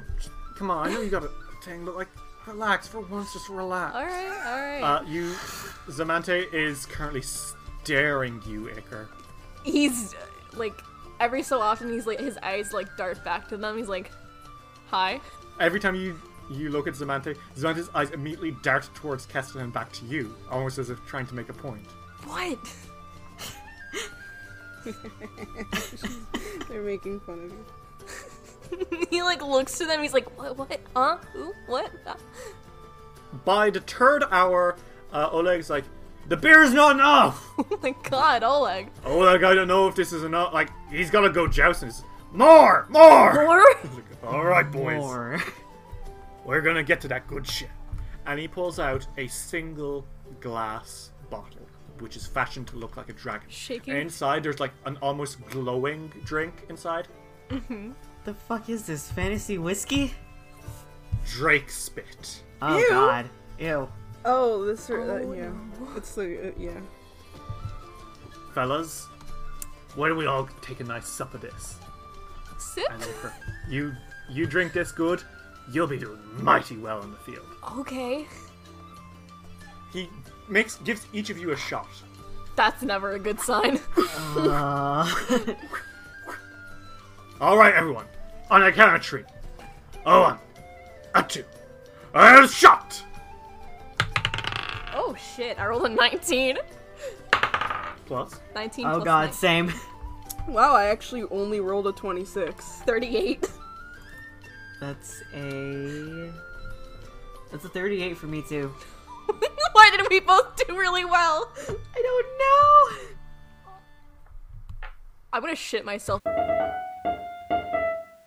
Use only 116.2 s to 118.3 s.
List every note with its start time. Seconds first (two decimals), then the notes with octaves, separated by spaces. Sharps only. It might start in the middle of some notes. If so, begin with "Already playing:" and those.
116.26 E5
116.37 F5
116.48 E5
116.60 F#5
117.05 F5
117.51 F5
117.73 E5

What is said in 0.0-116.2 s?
Just- Come on, I know you got a thing, but like, relax for once. Just relax. Alright, alright. Uh, you, Zamante is currently staring you, Iker. he's, like, every so often he's like, his eyes, like, dart back to them. He's like, Hi. Every time you you look at Zamante, Zamante's eyes immediately dart towards Keston and back to you, almost as if trying to make a point. What? They're making fun of you. he like looks to them. He's like, what? What? Huh? Who? What? Uh, By the third hour, uh, Oleg's like, "The beer is not enough." Oh my god, Oleg. Oleg, I don't know if this is enough. Like, he's gotta go jousting. More, more. More? All right, boys. More. We're gonna get to that good shit. And he pulls out a single glass bottle, which is fashioned to look like a dragon. Shaking. And inside, there's like an almost glowing drink inside. Mm-hmm. The fuck is this? Fantasy whiskey? Drake spit. Oh Ew. god. Ew. Oh, this are uh, yeah. It's like uh, yeah. Fellas, why don't we all take a nice sup of this? Sip? And if you you drink this good, you'll be doing mighty well in the field. Okay. He makes gives each of you a shot. That's never a good sign. Uh, All right, everyone. On a count of three. A one, a two, a shot. Oh shit, I rolled a 19. Plus, 19 oh plus god, nine. same. Wow, I actually only rolled a twenty-six. 38. That's a. That's a 38 for me too. Why did we both do really well? I don't know. I'm gonna shit myself.